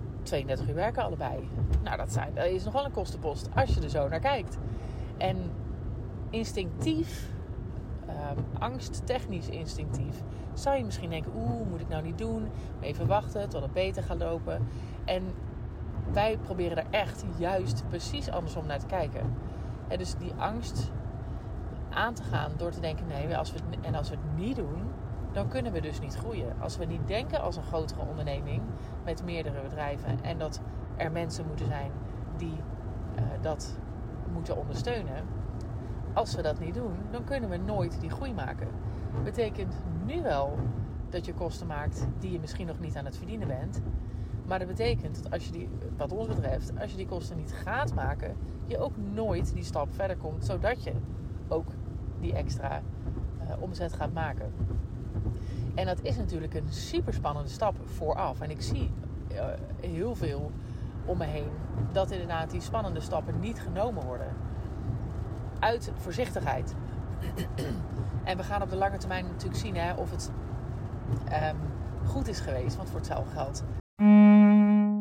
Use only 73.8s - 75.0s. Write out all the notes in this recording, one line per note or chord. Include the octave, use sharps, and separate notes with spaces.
G#3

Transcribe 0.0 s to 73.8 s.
32 uur werken allebei. Nou, dat, zijn, dat is nog wel een kostenpost als je er zo naar kijkt. En instinctief, um, angst, technisch instinctief, zou je misschien denken: oeh, moet ik nou niet doen? Even wachten tot het beter gaat lopen. En wij proberen er echt juist precies andersom naar te kijken. dus die angst aan te gaan door te denken: nee, als we en als we het niet doen, dan kunnen we dus niet groeien. Als we niet denken als een grotere onderneming met meerdere bedrijven en dat er mensen moeten zijn die uh, dat moeten ondersteunen. Als we dat niet doen, dan kunnen we nooit die groei maken. Betekent nu wel dat je kosten maakt die je misschien nog niet aan het verdienen bent. Maar dat betekent dat als je die, wat ons betreft, als je die kosten niet gaat maken, je ook nooit die stap verder komt, zodat je ook die extra uh, omzet gaat maken. En dat is natuurlijk een super spannende stap vooraf. En ik zie uh, heel veel om me heen dat inderdaad die spannende stappen niet genomen worden. Uit voorzichtigheid. en we gaan op de lange termijn natuurlijk zien hè, of het um, goed is geweest. Want voor hetzelfde geld